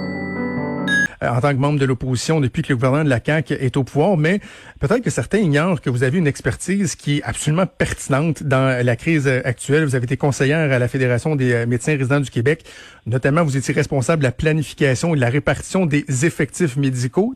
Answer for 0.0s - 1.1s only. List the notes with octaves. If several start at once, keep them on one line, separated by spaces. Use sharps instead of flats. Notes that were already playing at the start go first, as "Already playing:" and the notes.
Already playing: F#2 D3 G3 B3 B6
G3
B3
D3
F#2
G#6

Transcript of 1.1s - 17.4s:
euh, en tant que membre de l'opposition depuis que le gouvernement de la CAQ est au pouvoir. Mais peut-être que certains ignorent que vous avez une expertise qui est absolument pertinente dans la crise actuelle. Vous avez été conseillère à la Fédération des euh, médecins résidents du Québec. Notamment, vous étiez responsable de la planification et de la répartition des effectifs médicaux.